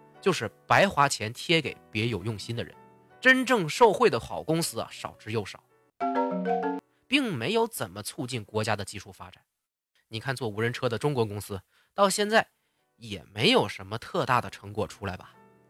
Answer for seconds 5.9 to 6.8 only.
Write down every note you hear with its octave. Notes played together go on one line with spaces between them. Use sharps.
C4 G4 F5
C4 G4 B4 D5 A#5
F#3
A#4 F5 F#5
C#4 A4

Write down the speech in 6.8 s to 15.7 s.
并没有怎么促进国家的技术发展。你看，做无人车的中国公司到现在也没有什么特大的成果出来吧？